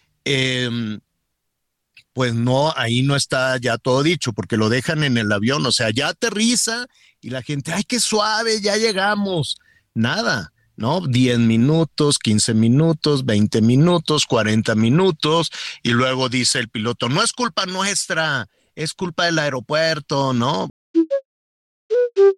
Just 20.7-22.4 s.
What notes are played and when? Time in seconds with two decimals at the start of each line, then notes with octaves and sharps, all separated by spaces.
20.95 E4
21.11 C#5
21.91 A4
21.94 B4
22.17 G4